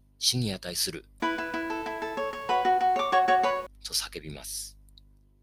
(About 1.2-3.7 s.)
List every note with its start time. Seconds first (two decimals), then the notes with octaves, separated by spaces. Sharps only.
1.22 E4 B4 B5
1.38 E4
1.54 E4
1.70 A4
1.86 E4
2.02 A4
2.17 C#5
2.33 C#5
2.49 F#4 B4 B5
2.65 F#4
2.81 F#4
2.96 C#5 D6
3.12 F#4 C#5 C#6
3.28 F#4 C#5 C#6
3.43 B4 C#5 B5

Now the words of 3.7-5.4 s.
と叫びます。